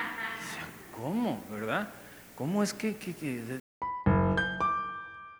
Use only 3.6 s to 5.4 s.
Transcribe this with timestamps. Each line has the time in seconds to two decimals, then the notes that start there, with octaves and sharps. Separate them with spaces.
3.82 B5
4.06 F#1
4.37 G6
4.61 D6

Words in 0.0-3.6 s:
¿Cómo? ¿Verdad? ¿Cómo es que,